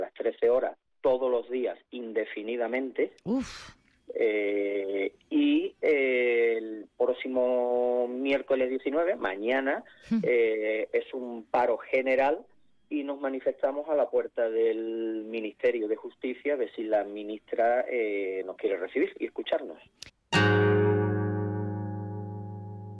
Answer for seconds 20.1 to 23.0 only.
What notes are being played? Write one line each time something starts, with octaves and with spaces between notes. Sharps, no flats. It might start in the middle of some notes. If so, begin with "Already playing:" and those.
G#2 F#3 A#5